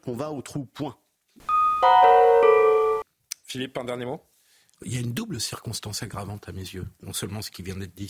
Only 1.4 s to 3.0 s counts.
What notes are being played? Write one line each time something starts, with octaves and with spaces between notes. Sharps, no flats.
D#6
C5 F#5 A#5 B5
A#4 C#5
A4 D6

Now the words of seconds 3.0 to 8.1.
Philippe, un dernier mot? Il y a une double circonstance aggravante à mes yeux. Non seulement ce qui vient d'être dit